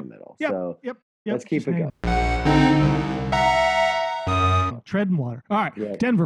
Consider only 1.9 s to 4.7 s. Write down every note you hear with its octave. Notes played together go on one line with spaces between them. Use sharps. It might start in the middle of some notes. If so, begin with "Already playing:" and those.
A#1 F#5
D3 C4 D#4
C2
E5 F#5 A#5
F#2 D#6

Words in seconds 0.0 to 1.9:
the middle. yep, So Yep, let's keep just it going.